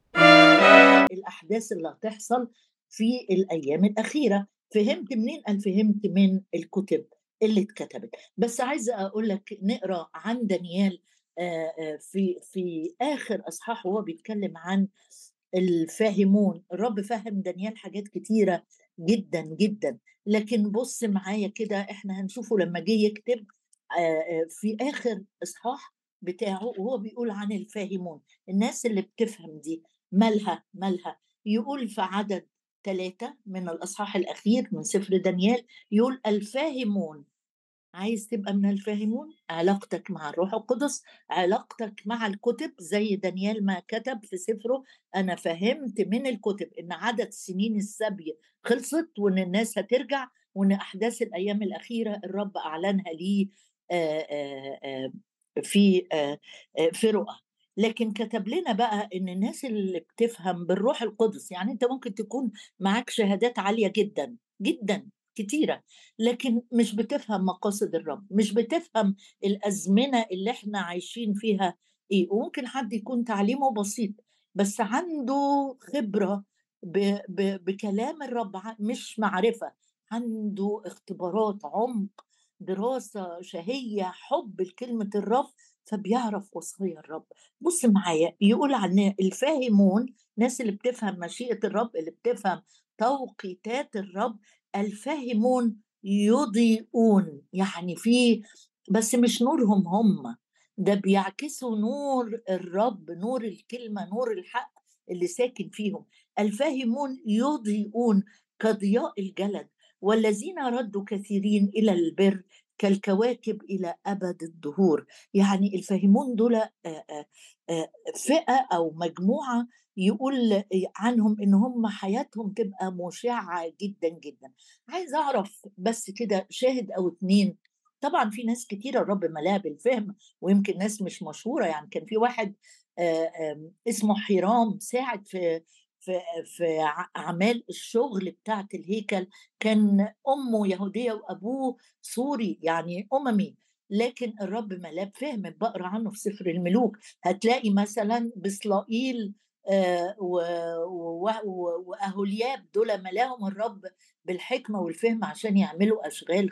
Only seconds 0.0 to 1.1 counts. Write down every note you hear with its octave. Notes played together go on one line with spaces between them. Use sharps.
E3 D#4 D5 F5
G3 C#4 B4 D#5 E5 F#5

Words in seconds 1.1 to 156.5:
الأحداث اللي هتحصل في الأيام الأخيرة. فهمت منين؟ قال فهمت من الكتب اللي اتكتبت. بس عايزة أقول لك نقرأ عن دانيال في في آخر أصحاح وهو بيتكلم عن الفاهمون. الرب فهم دانيال حاجات كتيرة جدا جدا. لكن بص معايا كده إحنا هنشوفه لما جه يكتب في آخر إصحاح بتاعه وهو بيقول عن الفاهمون. الناس اللي بتفهم دي مالها مالها؟ يقول في عدد ثلاثة من الأصحاح الأخير من سفر دانيال يقول الفاهمون عايز تبقى من الفاهمون؟ علاقتك مع الروح القدس علاقتك مع الكتب زي دانيال ما كتب في سفره أنا فهمت من الكتب إن عدد سنين السبي خلصت وإن الناس هترجع وإن أحداث الأيام الأخيرة الرب أعلنها لي في في رؤى. لكن كتب لنا بقى إن الناس اللي بتفهم بالروح القدس يعني أنت ممكن تكون معاك شهادات عالية جدا جدا. كتيرة لكن مش بتفهم مقاصد الرب مش بتفهم الأزمنة اللي إحنا عايشين فيها إيه. وممكن حد يكون تعليمه بسيط بس عنده خبرة ب ب بكلام الرب مش معرفة عنده اختبارات عمق دراسة شهية حب لكلمة الرب فبيعرف وصايا الرب. بص معايا يقول عن الفاهمون ناس اللي بتفهم مشيئة الرب اللي بتفهم توقيتات الرب الفاهمون يضيئون. يعني في بس مش نورهم هم. ده بيعكسوا نور الرب نور الكلمة نور الحق اللي ساكن فيهم. الفاهمون يضيئون كضياء الجلد. والذين ردوا كثيرين إلى البر كالكواكب إلى أبد الدهور. يعني الفاهمون دول فئة أو مجموعة يقول عنهم إن هم حياتهم تبقى مشعة جدا جدا. عايز أعرف بس كده شاهد أو اتنين. طبعا في ناس كتيرة الرب ملاها بالفهم ويمكن ناس مش مشهورة. يعني كان في واحد اسمه حرام ساعد في في في أعمال الشغل بتاعة الهيكل كان أمه يهودية وأبوه سوري يعني أممي. لكن الرب ملاه فهم بقرأ عنه في سفر الملوك. هتلاقي مثلا بصلائيل آه وأهولياب دول ملاهم الرب بالحكمة والفهم عشان يعملوا أشغال